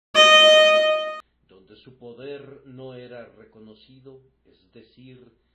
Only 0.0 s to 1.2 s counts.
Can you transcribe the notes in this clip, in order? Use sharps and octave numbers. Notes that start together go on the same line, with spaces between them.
D#5